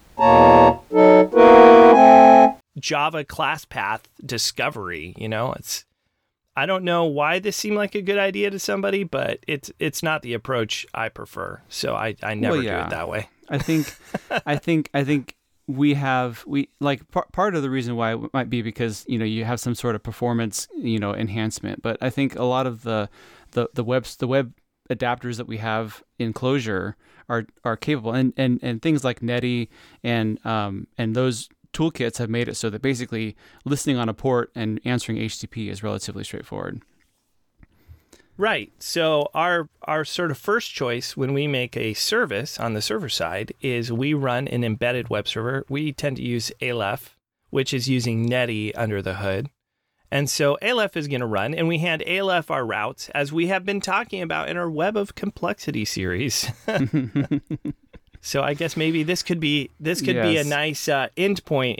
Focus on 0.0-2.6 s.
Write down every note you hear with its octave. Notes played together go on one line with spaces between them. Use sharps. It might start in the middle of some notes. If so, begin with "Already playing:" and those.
E2 B2 A#3 C#5 A5 A#5
F#3 D#4 A4
A#3 B3 E4 F#4 A#4 B4
A3 C4 G#5